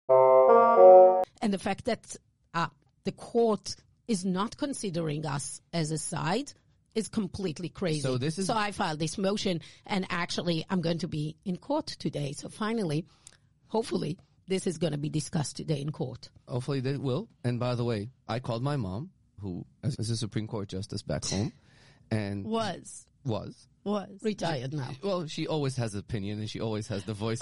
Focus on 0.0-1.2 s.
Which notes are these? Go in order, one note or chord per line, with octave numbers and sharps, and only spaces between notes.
C3
A#3
F#3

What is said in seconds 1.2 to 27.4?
And the fact that uh, the court is not considering us as a side is completely crazy. So this is- so I filed this motion and actually I'm going to be in court today. So finally, hopefully this is going to be discussed today in court. Hopefully they will. And by the way, I called my mom, who is a Supreme Court justice back home, and Was Was. Was. Retired now. Well, she always has opinion and she always has the voice.